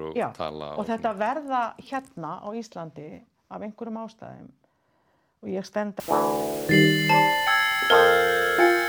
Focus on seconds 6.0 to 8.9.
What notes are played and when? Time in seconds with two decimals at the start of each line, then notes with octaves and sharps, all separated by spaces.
6.08 D2 E3
6.69 D#3 G3 A6 C7 F#7
7.09 C5 D5 A5
7.47 G5 E6 G#6 C#7
7.90 F2 F3 A#4 F6 G6
8.58 F4 G5 G#5 A6 C#7